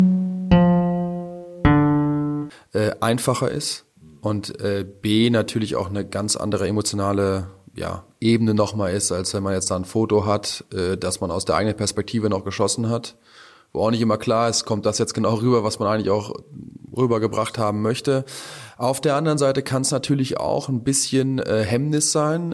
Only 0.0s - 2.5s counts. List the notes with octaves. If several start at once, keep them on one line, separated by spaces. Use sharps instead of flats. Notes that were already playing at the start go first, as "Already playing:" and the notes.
Already playing: F#3
F3
D3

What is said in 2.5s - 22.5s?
äh, einfacher ist und äh, B natürlich auch eine ganz andere emotionale ja, Ebene nochmal ist, als wenn man jetzt da ein Foto hat, äh, dass man aus der eigenen Perspektive noch geschossen hat wo auch nicht immer klar ist, kommt das jetzt genau rüber, was man eigentlich auch rübergebracht haben möchte. Auf der anderen Seite kann es natürlich auch ein bisschen äh, Hemmnis sein.